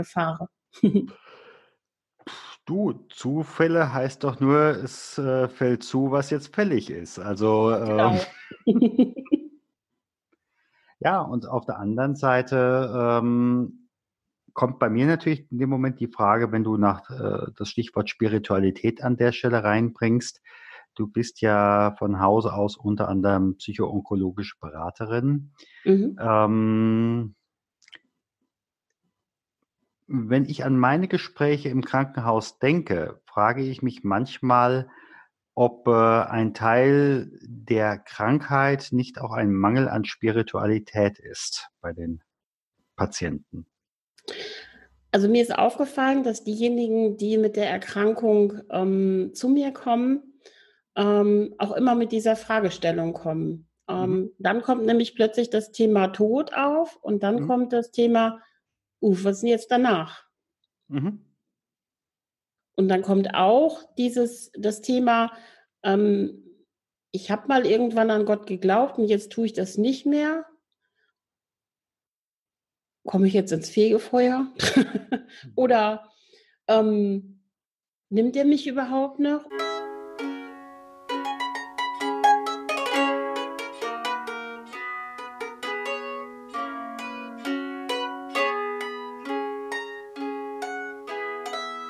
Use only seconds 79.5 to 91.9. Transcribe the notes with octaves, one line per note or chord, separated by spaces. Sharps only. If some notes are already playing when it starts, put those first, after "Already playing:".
Already playing: C#4 E4 G#4
E5
C#4 F#4 A#4
C#4 F#4 B4
G#5
B5
A#5
B5
C#4 G#4 B5
G#5
E5
D#5
C#5
B4
C#4 E4 G#4 C#5
B4
A#4
A#3 D#4 F#4 A#4
B4
A#4
B3 F#4
B4
A#4
B3 E4 G#4 B4
C#5
A#3 C#4 E4
B4
C#4 F#4
B4
B3 E4 G#4 C#5
B5
C#4 G#4
A#5
C#4 G#4
F#5
B3 E4 G#4
F#5
E5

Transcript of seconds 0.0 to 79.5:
fahre. Du, Zufälle heißt doch nur, es äh, fällt zu, was jetzt fällig ist. Also genau. ähm, ja, und auf der anderen Seite ähm, kommt bei mir natürlich in dem Moment die Frage, wenn du nach äh, das Stichwort Spiritualität an der Stelle reinbringst. Du bist ja von Haus aus unter anderem psychoonkologische Beraterin. Mhm. Ähm, wenn ich an meine Gespräche im Krankenhaus denke, frage ich mich manchmal, ob äh, ein Teil der Krankheit nicht auch ein Mangel an Spiritualität ist bei den Patienten. Also mir ist aufgefallen, dass diejenigen, die mit der Erkrankung ähm, zu mir kommen, ähm, auch immer mit dieser Fragestellung kommen. Ähm, mhm. Dann kommt nämlich plötzlich das Thema Tod auf und dann mhm. kommt das Thema, uh, was ist denn jetzt danach? Mhm. Und dann kommt auch dieses, das Thema, ähm, ich habe mal irgendwann an Gott geglaubt und jetzt tue ich das nicht mehr. Komme ich jetzt ins Fegefeuer? Oder ähm, nimmt er mich überhaupt noch?